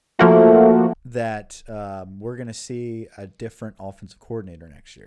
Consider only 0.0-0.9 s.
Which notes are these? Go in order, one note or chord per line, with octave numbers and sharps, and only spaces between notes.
F3 A3 A#3 F#4